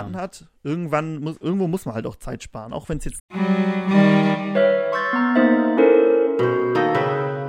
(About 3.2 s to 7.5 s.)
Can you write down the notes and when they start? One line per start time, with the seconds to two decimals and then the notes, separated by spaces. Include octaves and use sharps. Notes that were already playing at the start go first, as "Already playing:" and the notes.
3.32 F#3 G3
3.88 D#3 G3
4.55 B4 C#5 E5 F6
4.92 C6 C#6 E6 G6 A6
5.13 B3 A#5
5.35 A#3 D#4 C5 E5
5.77 C#4 E4 A4 A#4 C5
6.39 B2 C5
6.75 D#3 A#3 A4 D#5
6.95 C#3 C4 B4 E5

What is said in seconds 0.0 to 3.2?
Garten hat, irgendwann muss, irgendwo muss man halt auch Zeit sparen, auch wenn es jetzt